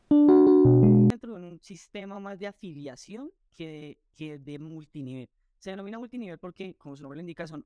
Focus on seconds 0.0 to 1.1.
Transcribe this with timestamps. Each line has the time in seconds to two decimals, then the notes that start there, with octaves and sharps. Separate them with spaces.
0.11 D4
0.29 F#4
0.47 F#4
0.65 B2
0.83 G#3